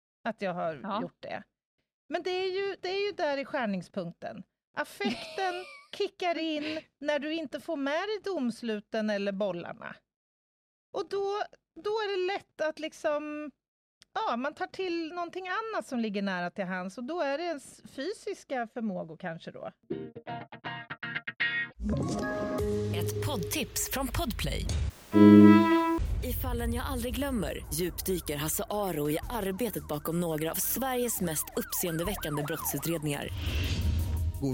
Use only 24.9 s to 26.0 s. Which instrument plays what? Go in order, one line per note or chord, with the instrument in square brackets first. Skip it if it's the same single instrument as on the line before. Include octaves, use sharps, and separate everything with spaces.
[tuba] G#2 [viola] E4
[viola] E4